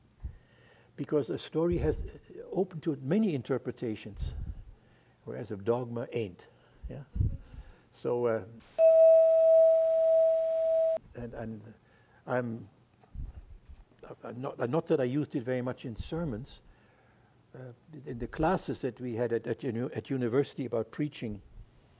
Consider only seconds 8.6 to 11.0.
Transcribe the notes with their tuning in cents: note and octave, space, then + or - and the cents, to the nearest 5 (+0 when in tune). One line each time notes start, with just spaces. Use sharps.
E5 -25